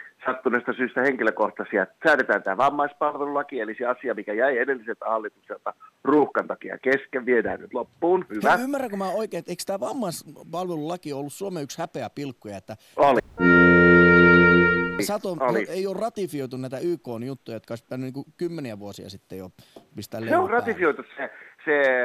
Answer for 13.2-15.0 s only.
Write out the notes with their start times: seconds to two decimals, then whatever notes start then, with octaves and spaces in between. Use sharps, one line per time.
13.40 F2 A#4